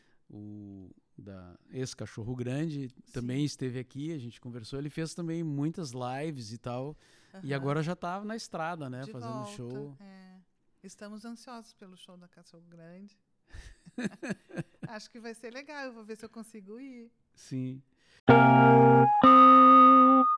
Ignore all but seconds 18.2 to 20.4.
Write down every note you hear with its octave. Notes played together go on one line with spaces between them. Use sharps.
C3 A#3 A#4 G#5
C4 D#6